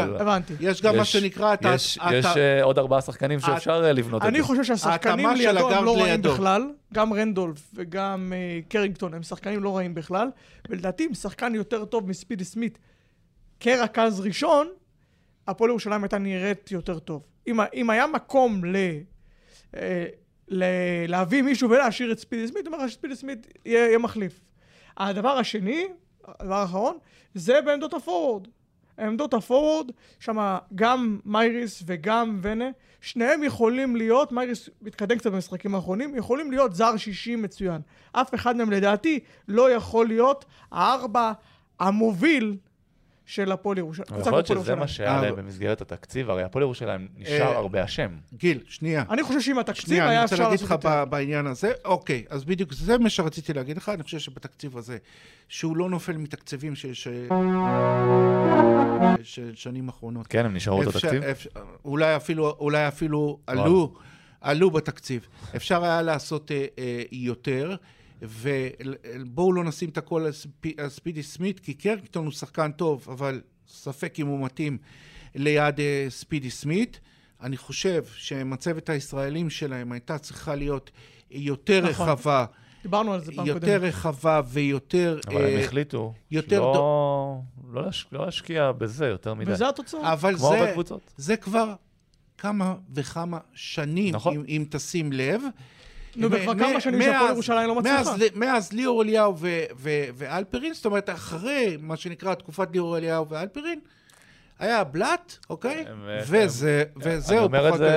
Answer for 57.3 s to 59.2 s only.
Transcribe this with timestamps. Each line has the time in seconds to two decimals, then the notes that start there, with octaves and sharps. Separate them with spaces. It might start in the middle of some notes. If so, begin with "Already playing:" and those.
Already playing: F#3
57.63 B2
58.09 F#3
58.45 E4
58.53 A#2 D#4
58.76 C#4
58.99 F#3 A#3